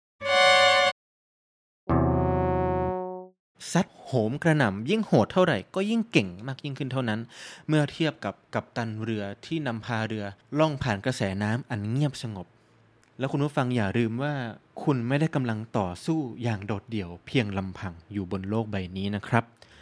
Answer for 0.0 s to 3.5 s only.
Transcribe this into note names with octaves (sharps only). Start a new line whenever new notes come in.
C#5 D5 F#5 C6
E2 C3 F#3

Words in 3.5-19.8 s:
ซัดโหมกระหน่ำยิ่งโหดเท่าไหร่ก็ยิ่งเก่งมากยิ่งขึ้นเท่านั้นเมื่อเทียบกับกับตันเรือที่นำพาเรือล่องผ่านกระแสน้ำอันเงียบสงบแล้วคุณผู้ฟังอย่าลืมว่าคุณไม่ได้กำลังต่อสู้อย่างโดดเดี่ยวเพียงลำพังอยู่บนโลกใบนี้นะครับ